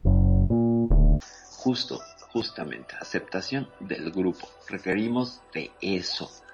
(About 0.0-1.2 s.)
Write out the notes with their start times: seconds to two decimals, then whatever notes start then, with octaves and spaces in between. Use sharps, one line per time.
0.05 F#1 F#2
0.50 A#2
0.90 D#1 D2